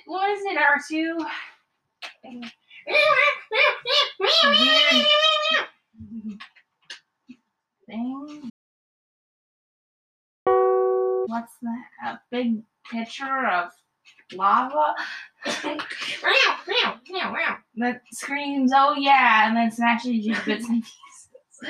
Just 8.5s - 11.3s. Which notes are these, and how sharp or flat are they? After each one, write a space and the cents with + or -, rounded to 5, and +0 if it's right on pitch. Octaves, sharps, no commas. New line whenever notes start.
F#4 +30 B4 +0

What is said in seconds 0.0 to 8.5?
What is it, R2? Thing?